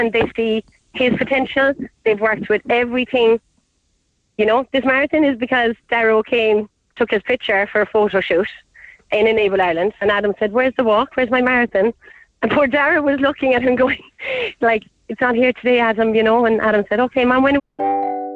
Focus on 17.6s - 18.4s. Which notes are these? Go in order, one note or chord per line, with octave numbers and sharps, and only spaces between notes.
D4 G4 B4 D5 G5
F#5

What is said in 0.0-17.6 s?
And they see his potential. They've worked with everything. You know, this marathon is because Darragh O'Kane took his picture for a photo shoot in Enable Ireland, and Adam said, "Where's the walk? Where's my marathon?" And poor Darragh was looking at him, going, "Like it's not here today, Adam." You know, and Adam said, "Okay, mom, when are